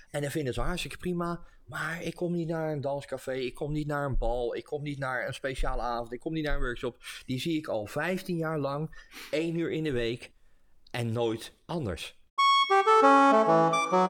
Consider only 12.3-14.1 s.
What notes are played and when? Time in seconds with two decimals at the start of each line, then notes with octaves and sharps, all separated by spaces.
12.38 C#6
12.70 G4
12.87 A4
13.03 C#4
13.32 A3
13.47 E3
13.73 D6
13.92 F#3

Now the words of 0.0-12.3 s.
En dat vinden ze hartstikke prima. Maar ik kom niet naar een danscafé. Ik kom niet naar een bal. Ik kom niet naar een speciale avond. Ik kom niet naar een workshop. Die zie ik al 15 jaar lang. één uur in de week. En nooit anders.